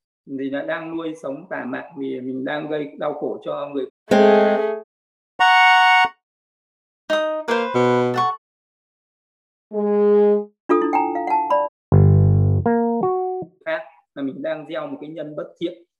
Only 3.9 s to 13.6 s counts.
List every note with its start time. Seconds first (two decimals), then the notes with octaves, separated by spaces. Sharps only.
4.11 G#3 A3 C4 G#4
5.40 F#5 A#5 C#6
7.10 D#4 D#6
7.48 A#3 B4 C5
7.75 B2
8.14 A4 F#5 C#6
9.73 G#3 G#4
10.69 D4 F4 A4 D#6
10.82 D4 E4
10.93 G5 G#5 A#5
11.15 F5
11.27 F#5 A5
11.50 D5 B5
11.92 G1
12.66 A#3
13.03 F#4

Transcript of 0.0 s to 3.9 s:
thì là đang nuôi sống tà mạng vì mình đang gây đau khổ cho người